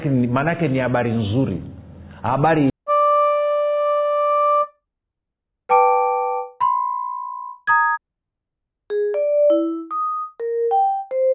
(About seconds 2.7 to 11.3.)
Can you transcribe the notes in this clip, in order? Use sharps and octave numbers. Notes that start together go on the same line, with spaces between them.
D5 D6
B4 G5 A5 D6 D7
B5 C6
A#5 D#6 G#6
G#4
D5
E4
D#6
A#4
G5
C5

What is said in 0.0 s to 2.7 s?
maana yake ni habari nzuri. Habari